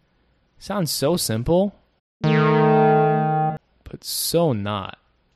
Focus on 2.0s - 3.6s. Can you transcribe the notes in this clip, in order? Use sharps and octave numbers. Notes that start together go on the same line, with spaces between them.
D#3 A3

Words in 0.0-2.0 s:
sounds so simple,